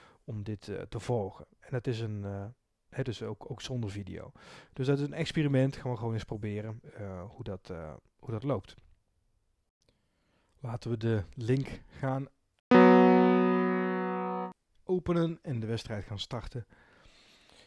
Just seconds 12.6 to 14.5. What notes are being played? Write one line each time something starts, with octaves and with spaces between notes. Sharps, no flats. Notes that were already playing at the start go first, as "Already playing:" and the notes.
F#3 B3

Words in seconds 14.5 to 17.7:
openen en de wedstrijd gaan starten.